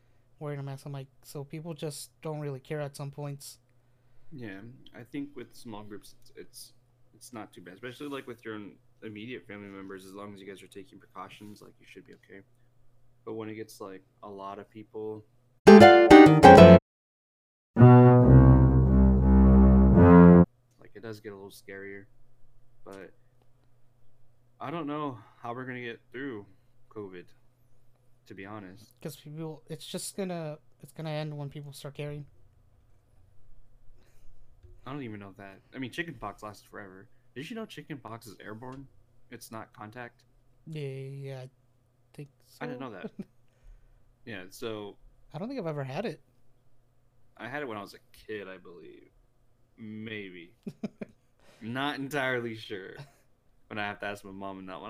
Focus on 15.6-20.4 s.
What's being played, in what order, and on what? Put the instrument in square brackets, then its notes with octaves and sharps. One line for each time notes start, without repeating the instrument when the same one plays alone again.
[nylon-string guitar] G#3 A3 G4 A4
F4 D5 F5 F#5
D4 D#4 F#4 G4
D#3
F2 G#3 B3 C#4 C5 G5
F#2 F3 A3 B4 E5
[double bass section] B2
C2
C2
C2
F2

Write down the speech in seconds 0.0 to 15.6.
wearing a mask. I'm like, so people just don't really care at some points. Yeah, I think with small groups, it's, it's it's not too bad, especially like with your own immediate family members. As long as you guys are taking precautions, like you should be okay. But when it gets like a lot of people,